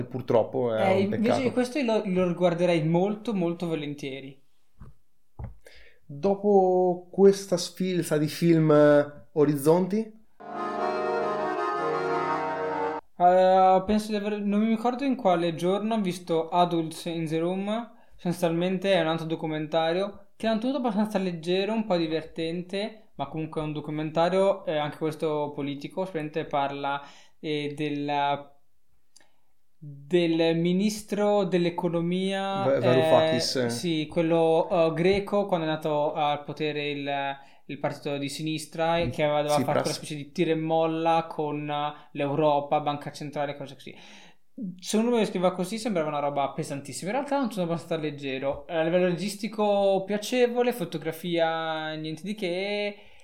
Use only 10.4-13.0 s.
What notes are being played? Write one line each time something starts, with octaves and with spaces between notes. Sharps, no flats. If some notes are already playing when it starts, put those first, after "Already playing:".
Already playing: D#2 D3 G#3
F4 G#4
F#4 A#4
G#4
F#4 A#4
F4 G#4
D#4 F#4
F4 G#4
F#2 D#3 F#3 F4 G#4
F#4 A#4
F4 G#4
F4
D#4 F#4
D#4
D#4
D4
D#4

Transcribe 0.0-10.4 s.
purtroppo. È eh, invece questo lo, lo riguarderei molto molto volentieri. Dopo questa sfilza di film eh, Orizzonti,